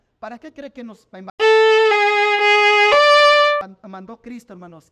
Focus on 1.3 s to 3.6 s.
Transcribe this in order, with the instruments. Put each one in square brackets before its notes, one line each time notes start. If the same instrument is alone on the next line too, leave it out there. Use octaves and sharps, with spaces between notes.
[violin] A4
G#4
G#4
D5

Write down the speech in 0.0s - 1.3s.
¿Para qué cree que nos